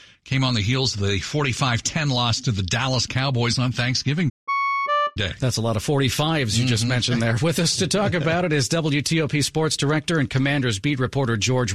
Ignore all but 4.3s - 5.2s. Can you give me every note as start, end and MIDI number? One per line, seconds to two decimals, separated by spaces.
4.48 4.86 85
4.88 5.06 74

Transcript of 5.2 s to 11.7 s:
Day. That's a lot of 45s you just mm-hmm. mentioned there. With us to talk about it is WTOP sports director and Commanders beat reporter George